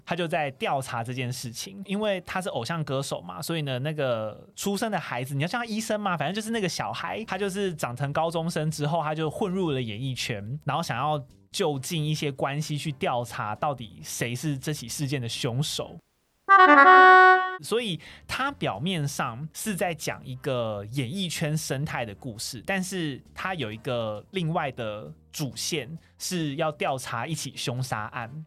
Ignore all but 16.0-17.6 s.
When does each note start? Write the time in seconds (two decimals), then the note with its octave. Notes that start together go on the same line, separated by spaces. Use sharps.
16.50 G4
16.58 F#4
16.67 D4
16.76 C#4
16.85 F#4